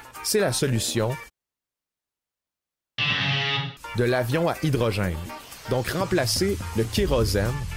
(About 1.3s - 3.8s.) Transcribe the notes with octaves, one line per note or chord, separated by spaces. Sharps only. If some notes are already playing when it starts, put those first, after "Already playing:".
D3
F#2
C#3
C#3